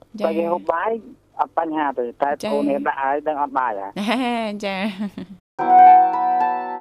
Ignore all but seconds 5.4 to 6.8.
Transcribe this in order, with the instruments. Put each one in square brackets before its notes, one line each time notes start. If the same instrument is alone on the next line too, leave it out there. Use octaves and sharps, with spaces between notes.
[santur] F#3 B3 E4 G5
F#5
G5
A5
B5
A5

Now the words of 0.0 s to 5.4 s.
តែគេហូបបាយអត់បញ្ហាទេតែខ្លួននេះដាក់ឲ្យដឹងអត់បាយហ៎ចា